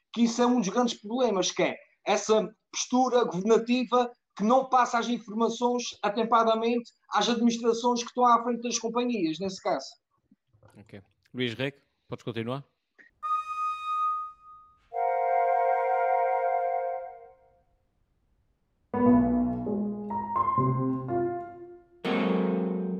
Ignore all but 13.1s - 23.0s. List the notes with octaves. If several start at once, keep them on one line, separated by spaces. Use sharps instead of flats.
D#6
A#4 C5 F5 F#5
B3
B1
G#3
A#5
C6
C3
F4
F#3 G#3 A#3 C4 A4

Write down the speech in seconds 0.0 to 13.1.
Que isso é um dos grandes problemas, que é essa postura governativa que não passa as informações atempadamente às administrações que estão à frente das companhias, nesse caso. Ok. Luís Rec, podes continuar?